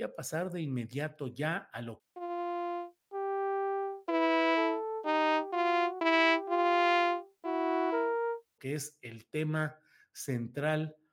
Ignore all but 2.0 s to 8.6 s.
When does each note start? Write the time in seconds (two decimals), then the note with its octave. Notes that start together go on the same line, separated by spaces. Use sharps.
2.17 F4
3.13 G4
4.09 E4 B4
4.57 A4
5.05 D#4 G4
5.53 F4 F#4
6.01 E4 G4
6.50 F4
7.45 E4 F#4
7.92 A#4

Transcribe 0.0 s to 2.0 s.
a pasar de inmediato ya a lo